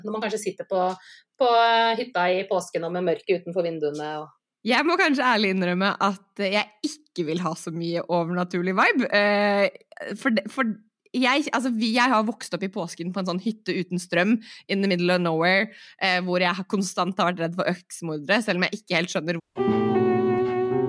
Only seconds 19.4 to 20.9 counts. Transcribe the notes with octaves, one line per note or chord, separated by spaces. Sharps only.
B2 G4
A2
B2
C3
A#2 F#4
B2
C3